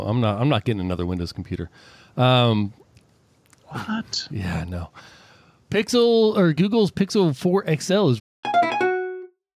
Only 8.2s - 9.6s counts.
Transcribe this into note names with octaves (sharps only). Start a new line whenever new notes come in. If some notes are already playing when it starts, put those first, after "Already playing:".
G#5
F5
E4
G#5
F#4